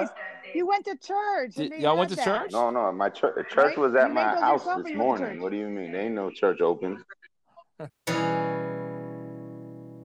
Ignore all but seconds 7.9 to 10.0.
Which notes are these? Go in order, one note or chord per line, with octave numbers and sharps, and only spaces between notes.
B2 E3 G3 C#4 G#4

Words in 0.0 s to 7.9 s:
nice. You went to church. Did- y'all went to that. church? No, no, my church. Church Right? was at You my house this you went to morning. What do you mean? There ain't no church open.